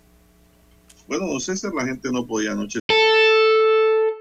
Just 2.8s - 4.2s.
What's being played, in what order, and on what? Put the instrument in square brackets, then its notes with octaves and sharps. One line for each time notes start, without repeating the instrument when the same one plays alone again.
[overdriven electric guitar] A4